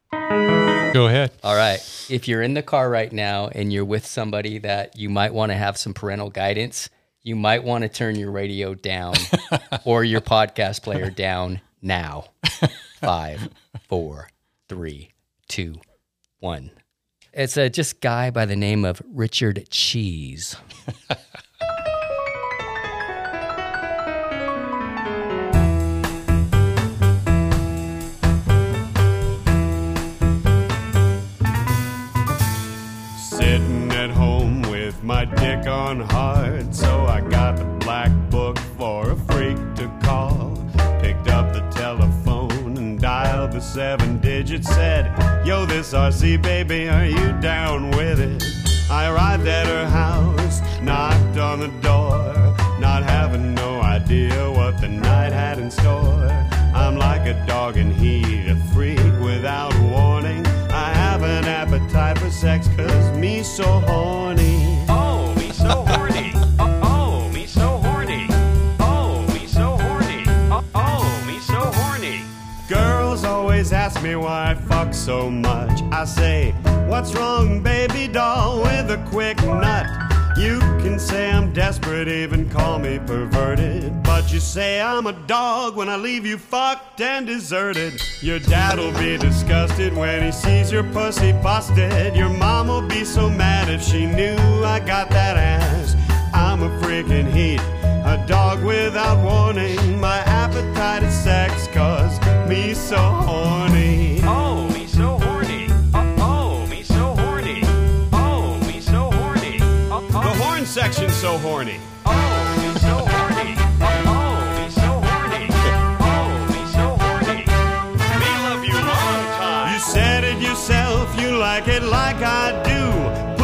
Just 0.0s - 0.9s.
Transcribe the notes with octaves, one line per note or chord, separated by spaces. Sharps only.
D#4 B5
G#3
E3
D#4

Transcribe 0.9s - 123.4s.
Go ahead. All right. If you're in the car right now and you're with somebody that you might want to have some parental guidance, you might want to turn your radio down or your podcast player down now. Five, four, three, two, one. It's a just guy by the name of Richard Cheese. dick on hard, so I got the black book for a freak to call. Picked up the telephone and dialed the seven digits, said, Yo, this RC baby, are you down with it? I arrived at her house, knocked on the door, not having no idea what the night had in store. I'm like a dog in heat, a freak without warning. I have an appetite for sex, cause me so horny. So much. I say, What's wrong, baby doll, with a quick nut? You can say I'm desperate, even call me perverted. But you say I'm a dog when I leave you fucked and deserted. Your dad'll be disgusted when he sees your pussy busted. Your mom'll be so mad if she knew I got that ass. I'm a freaking heat, a dog without warning. My appetite is sex, cause me so horny. The horn section's so horny. oh, me so horny. Oh, me so horny. Oh, me so horny. Me love you long time. You said it yourself, you like it like I do.